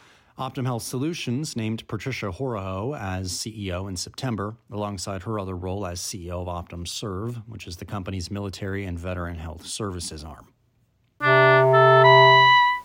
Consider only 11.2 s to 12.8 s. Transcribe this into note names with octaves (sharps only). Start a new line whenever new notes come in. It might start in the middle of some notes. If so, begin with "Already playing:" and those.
C3 D4
A4
B5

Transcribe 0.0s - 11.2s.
Optum Health Solutions named Patricia Horoho as CEO in September, alongside her other role as CEO of Optum Serve, which is the company's military and veteran health services arm.